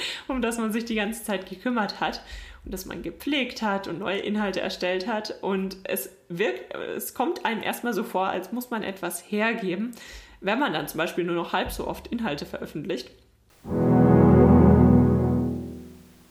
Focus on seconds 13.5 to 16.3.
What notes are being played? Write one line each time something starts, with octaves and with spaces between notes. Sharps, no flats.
E2 B2 D#3 F#3 G#3 B3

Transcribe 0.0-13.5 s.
um das man sich die ganze Zeit gekümmert hat und das man gepflegt hat und neue Inhalte erstellt hat. Und es wirkt, es kommt einem erstmal so vor, als muss man etwas hergeben, wenn man dann zum Beispiel nur noch halb so oft Inhalte veröffentlicht.